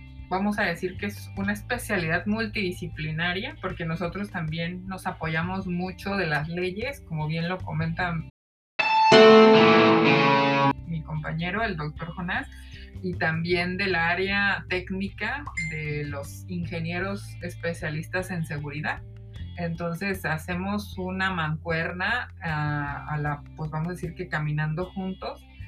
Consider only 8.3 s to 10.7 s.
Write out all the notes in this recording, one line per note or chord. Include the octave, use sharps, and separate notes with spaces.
A5
A3 C4 F#5 C6
A#2 E3
C#3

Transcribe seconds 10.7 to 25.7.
mi compañero, el doctor Jonás, y también del área técnica de los ingenieros especialistas en seguridad. Entonces hacemos una mancuerna a, la, pues vamos a decir que caminando juntos,